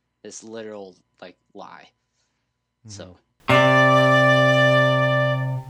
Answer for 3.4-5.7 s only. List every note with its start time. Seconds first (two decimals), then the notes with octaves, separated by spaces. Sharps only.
3.49 C3 D5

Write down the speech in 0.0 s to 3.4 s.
this literal like lie. So